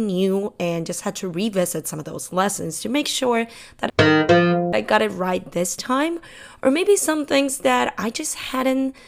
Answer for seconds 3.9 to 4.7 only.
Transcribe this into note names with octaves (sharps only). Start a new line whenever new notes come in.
D#3
F3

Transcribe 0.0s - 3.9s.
knew and just had to revisit some of those lessons to make sure that